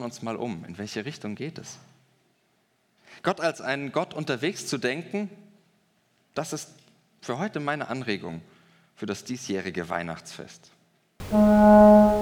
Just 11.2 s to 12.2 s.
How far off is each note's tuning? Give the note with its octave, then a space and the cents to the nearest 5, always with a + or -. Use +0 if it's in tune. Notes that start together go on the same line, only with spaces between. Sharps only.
G#3 +20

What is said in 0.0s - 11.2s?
uns mal um, in welche Richtung geht es. Gott als einen Gott unterwegs zu denken, das ist für heute meine Anregung für das diesjährige Weihnachtsfest.